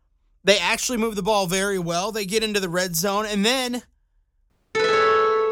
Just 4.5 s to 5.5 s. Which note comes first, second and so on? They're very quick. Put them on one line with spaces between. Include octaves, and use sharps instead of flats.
A4 B4 E5 G#4 C#5